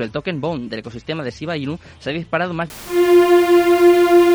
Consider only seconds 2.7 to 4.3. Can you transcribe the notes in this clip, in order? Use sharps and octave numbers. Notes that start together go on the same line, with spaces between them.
F4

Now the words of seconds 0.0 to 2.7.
el token Bond del ecosistema de Shiba Inu se ha disparado más